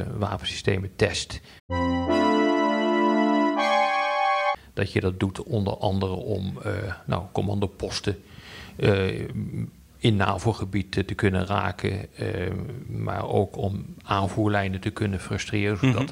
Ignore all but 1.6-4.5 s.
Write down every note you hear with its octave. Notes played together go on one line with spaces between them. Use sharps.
F2 C4 B5
A3 D4 F4 E5 B5
D5 G5 G#5 C6 C#6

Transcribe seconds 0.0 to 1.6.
wapensystemen test,